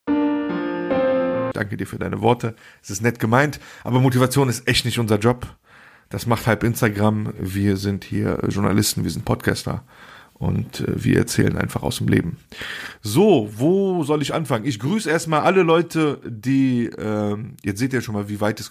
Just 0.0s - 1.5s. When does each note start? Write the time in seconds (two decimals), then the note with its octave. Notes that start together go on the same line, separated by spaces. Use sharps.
0.07 A#3 D4
0.49 F3
0.90 F3 C4
1.33 A#2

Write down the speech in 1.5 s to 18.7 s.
danke dir für deine Worte. Es ist nett gemeint, aber Motivation ist echt nicht unser Job. Das macht halb Instagram. Wir sind hier Journalisten, wir sind Podcaster und äh, wir erzählen einfach aus dem Leben. So, wo soll ich anfangen? Ich grüße erstmal alle Leute, die, äh, jetzt seht ihr schon mal, wie weit es